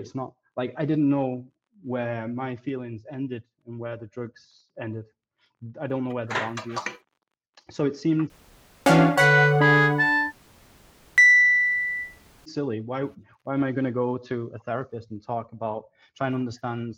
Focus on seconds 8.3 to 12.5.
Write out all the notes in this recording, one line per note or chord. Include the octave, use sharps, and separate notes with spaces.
E3 C#4 D4 F#4 F5 F#5
D3 B4 C#5 F#5
D4 G#4 B5
A5
B6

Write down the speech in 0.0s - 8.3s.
it's not. Like I didn't know where my feelings ended and where the drugs ended. I don't know where the boundary is so it seemed